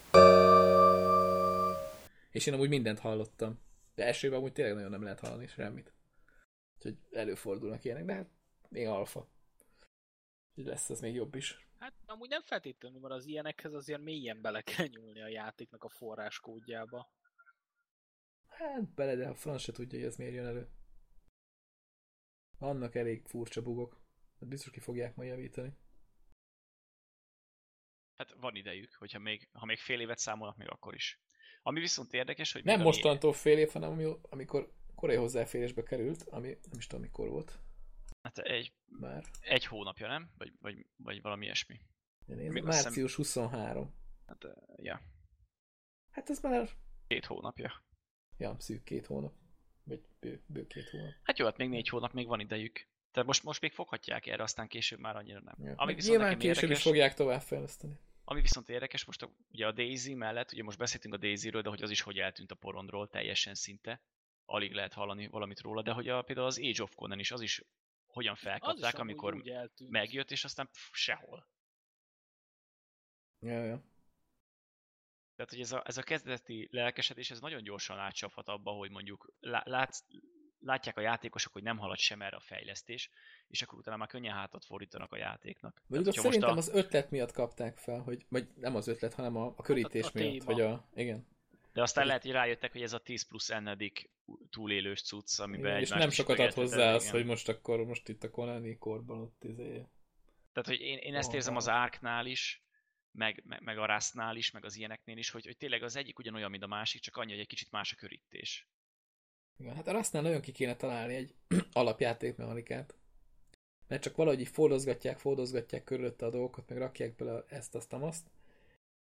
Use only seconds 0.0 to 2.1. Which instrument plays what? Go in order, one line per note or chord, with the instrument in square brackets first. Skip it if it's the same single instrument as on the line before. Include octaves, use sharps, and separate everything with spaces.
[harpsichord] F#2 [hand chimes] C#5 D#5 [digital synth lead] D6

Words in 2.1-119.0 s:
És én amúgy mindent hallottam. De esőben amúgy tényleg nagyon nem lehet hallani semmit. Úgyhogy előfordulnak ilyenek, de hát még alfa. Úgyhogy lesz ez még jobb is. Hát amúgy nem feltétlenül, mert az ilyenekhez azért mélyen bele kell nyúlni a játéknak a forráskódjába. Hát bele, de a franc se tudja, hogy ez miért jön elő. Vannak elég furcsa bugok. Hát biztos ki fogják majd javítani. Hát van idejük, hogyha még, ha még fél évet számolnak, még akkor is. Ami viszont érdekes, hogy Nem ami- mostantól fél év, hanem ami- amikor korai hozzáférésbe került, ami nem is tudom mikor volt Hát egy, már. egy hónapja, nem? Vagy, vagy, vagy valami ilyesmi. Hiszem- március 23. Hát, eh, ja, Hát ez már, két hónapja. ja, szűk két hónap. Vagy bő, bő két hónap. Hát jó, hát még négy hónap, még van idejük. Tehát most, most még foghatják erre, aztán később már annyira nem. Ja. Ami viszont Nyilván később is érdekes, fogják továbbfejleszteni. ami viszont érdekes, most a, ugye a Daisy mellett, ugye most beszéltünk a Daisy-ről, de hogy az is hogy eltűnt a porondról teljesen szinte. Alig lehet hallani valamit róla, de hogy a, például az Age of Conan is, az is hogyan Az is felkapták, amúgy amikor megjött, és aztán pff, sehol. Ja, ja. Tehát, hogy ez a, ez a kezdeti lelkesedés, ez nagyon gyorsan átcsaphat abba, hogy mondjuk lá- látsz, látják a játékosok, hogy nem halad sem erre a fejlesztés, és akkor utána már könnyen hátat fordítanak a játéknak. Mondjuk Tehát, szerintem most az ötlet miatt kapták fel, hogy, vagy nem az ötlet, hanem a, a körítés Hát a- a miatt, téma. hogy a, igen. De aztán lehet, hogy rájöttek, hogy ez a 10 plusz ennedik túlélős cucc, amiben Igen, és nem sokat ad hozzá az, hogy most akkor most itt a Konami korban ott izé. Tehát, hogy én, én ezt érzem az wow. Arknál is, meg, meg, meg a Rustnál is, meg az ilyeneknél is, hogy, hogy tényleg az egyik ugyanolyan, mint a másik, csak annyi, hogy egy kicsit más a körítés. Igen, hát aztán nagyon ki kéne találni egy alapjátékmechanikát. Mert csak valahogy így fordozgatják, fordozgatják körülötte a dolgokat, meg rakják bele ezt, azt, azt.